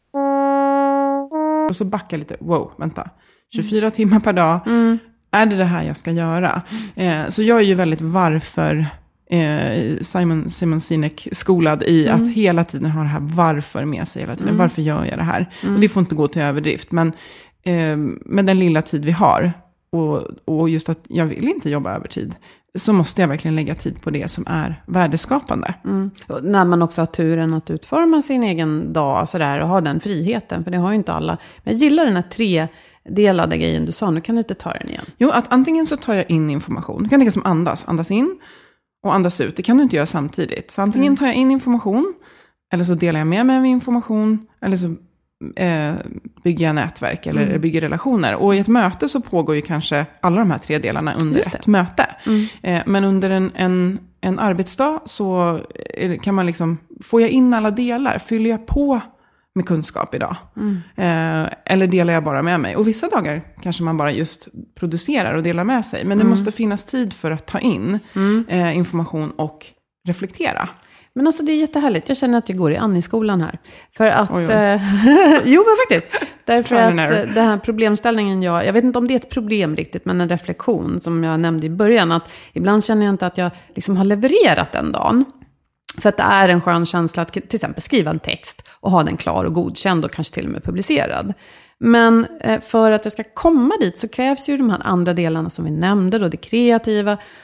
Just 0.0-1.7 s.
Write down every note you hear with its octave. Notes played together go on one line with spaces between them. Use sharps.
C#4
D#4